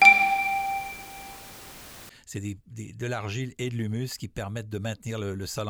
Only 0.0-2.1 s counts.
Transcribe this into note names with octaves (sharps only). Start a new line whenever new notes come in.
G5 D7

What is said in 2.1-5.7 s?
c'est des- des- de l'argile et de l'humus qui permettent de maintenir le, le sol